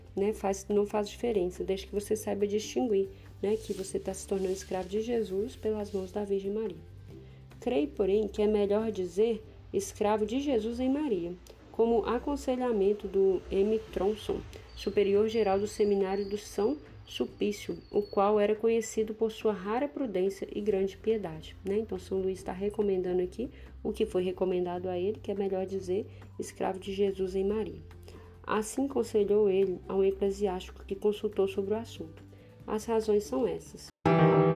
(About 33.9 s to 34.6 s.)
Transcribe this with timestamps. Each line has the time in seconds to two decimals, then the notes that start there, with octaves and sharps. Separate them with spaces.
34.06 E3 G3
34.19 D#3
34.32 E3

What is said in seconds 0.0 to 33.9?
né, faz, não faz diferença, desde que você saiba distinguir, né, que você está se tornando escravo de Jesus pelas mãos da Virgem Maria. Creio, porém, que é melhor dizer escravo de Jesus em Maria, como aconselhamento do M. Tronson, superior geral do Seminário do São Sulpício, o qual era conhecido por sua rara prudência e grande piedade. Né? Então, São Luís está recomendando aqui o que foi recomendado a ele, que é melhor dizer escravo de Jesus em Maria. Assim conselhou ele a um eclesiástico que consultou sobre o assunto. As razões são essas.